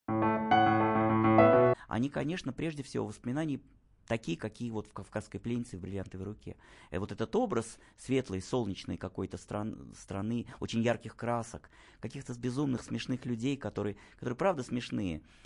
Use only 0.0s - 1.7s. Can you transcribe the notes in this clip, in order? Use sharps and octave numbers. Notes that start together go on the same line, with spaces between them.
A2
A3
A3
A2 F#5
A2
A3
A2
A2
A2
B3 E5
B2